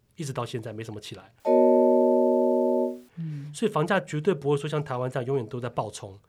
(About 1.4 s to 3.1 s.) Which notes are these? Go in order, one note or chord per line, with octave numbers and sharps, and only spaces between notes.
B3 F#4 A#4 C#5 D#5 A5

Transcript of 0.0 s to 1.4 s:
一直到现在没什么起来。